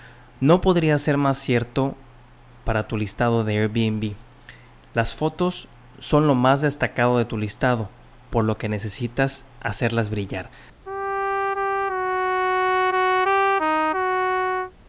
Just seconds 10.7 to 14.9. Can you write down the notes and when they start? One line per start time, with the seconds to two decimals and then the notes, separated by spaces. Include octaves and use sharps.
10.88 G4
11.56 G4
11.90 F#4
12.92 F#4
13.26 G4
13.60 D#4
13.94 F#4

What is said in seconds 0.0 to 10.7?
No podría ser más cierto para tu listado de Airbnb. Las fotos son lo más destacado de tu listado, por lo que necesitas hacerlas brillar.